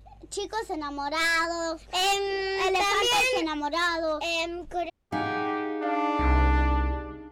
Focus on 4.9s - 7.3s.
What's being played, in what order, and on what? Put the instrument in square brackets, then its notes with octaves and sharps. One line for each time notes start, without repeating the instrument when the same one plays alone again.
[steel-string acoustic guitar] D#4 G#4 [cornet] G4 [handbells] F5 F#5
[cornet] D4 [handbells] F5
[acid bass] C2